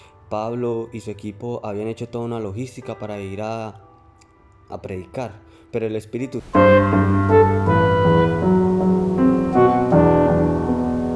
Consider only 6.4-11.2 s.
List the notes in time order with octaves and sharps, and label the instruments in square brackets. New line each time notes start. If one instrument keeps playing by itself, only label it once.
[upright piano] G2 [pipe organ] C5
[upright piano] G2
[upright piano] G2 [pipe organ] A4
[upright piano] A1 [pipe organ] B4
[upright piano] E2
F#3
F#3
C4
[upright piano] B2 [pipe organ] F#4
[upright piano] E2 [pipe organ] D4
[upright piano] E2
B3